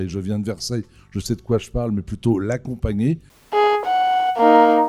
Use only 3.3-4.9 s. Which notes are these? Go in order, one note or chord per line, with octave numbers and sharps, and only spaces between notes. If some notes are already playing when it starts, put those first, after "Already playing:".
G#4
F#5
A#3 D#4